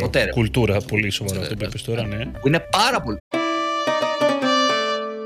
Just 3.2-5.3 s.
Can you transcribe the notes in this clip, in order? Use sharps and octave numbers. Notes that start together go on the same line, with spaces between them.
E4 D5
D#4
D#4
D4
C#4
C4 D5
A3